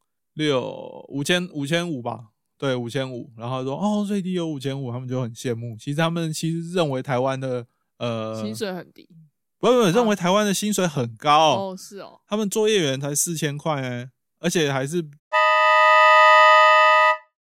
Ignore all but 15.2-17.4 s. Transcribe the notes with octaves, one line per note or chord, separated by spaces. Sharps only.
D#5 A5 B5